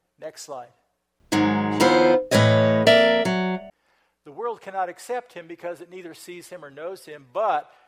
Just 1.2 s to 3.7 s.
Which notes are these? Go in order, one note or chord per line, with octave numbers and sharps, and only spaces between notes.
G#2 D#3 F#3 G#3
D#2 F3 B3 E4 F4 C5
A2 E3 B4 C#5 D#5
F2 A#3 A#4 D5 E5
F#3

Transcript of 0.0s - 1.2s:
Next slide.